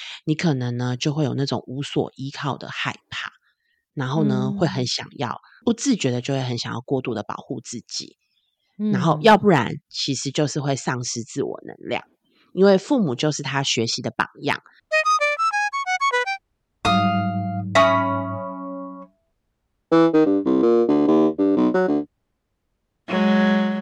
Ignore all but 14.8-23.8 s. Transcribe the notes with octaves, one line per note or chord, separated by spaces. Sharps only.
D#5
D#6
D5
E6
G#5
C#6
F#5
C#6
B4
G5
G#2 F#3 G3 F5 D#6
C#4 E5 G#5 B5 D#6
E3
D#3
G2
C2
A#2
D2
D#2
G2
B1
F#3
D2
F#3 G#3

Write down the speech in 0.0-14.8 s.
你可能呢就会有那种无所依靠的害怕。然后呢，会很想要，不自觉的就会很想要过度的保护自己，然后要不然其实就是会丧失自我能量，因为父母就是他学习的榜样。